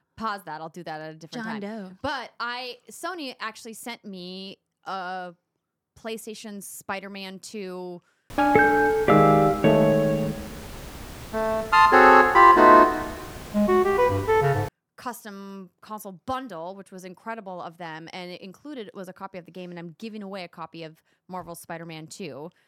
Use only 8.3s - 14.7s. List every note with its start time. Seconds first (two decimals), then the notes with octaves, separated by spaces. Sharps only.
8.38 D4 G#5 F6
8.55 A4 G6
9.08 D#3 G#3 G4 D5 F5 E6
9.64 D#3 G#3 A3 C#5
11.33 A3
11.72 A5 C6 D#6 F6
11.92 C4 F#4 G#4 A4 C#5
12.35 F4 G4 B5
12.56 A3 B3 D#4 F4 F#4
13.54 G#3
13.68 F#4
13.84 G4
13.98 B4
14.10 G2
14.27 A4
14.42 C#3
14.54 G#2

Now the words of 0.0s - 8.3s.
pause that. I'll do that at a different John time. Doe. But I, Sony actually sent me a PlayStation Spider-Man Two